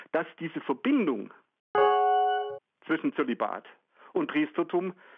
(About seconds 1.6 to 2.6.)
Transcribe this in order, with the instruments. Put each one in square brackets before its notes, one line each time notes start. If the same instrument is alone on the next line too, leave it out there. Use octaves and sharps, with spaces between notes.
[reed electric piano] G#4 C#5 [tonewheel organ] F#5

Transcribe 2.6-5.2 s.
zwischen Zölibat und Priestertum